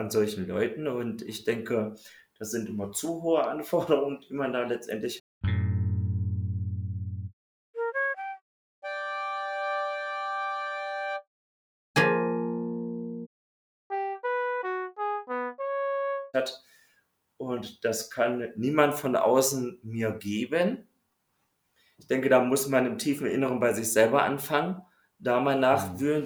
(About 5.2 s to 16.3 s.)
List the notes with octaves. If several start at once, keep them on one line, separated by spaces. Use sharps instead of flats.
F#2 A2
A#4
C#5
G5
D5 G5
F3 A#3 G#5
G4
B4
F#4
G#4
B3
C#5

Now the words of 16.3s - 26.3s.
hat. Und das kann niemand von außen mir geben. Ich denke, da muss man im tiefen Inneren bei sich selber anfangen, da mal nachwühlen,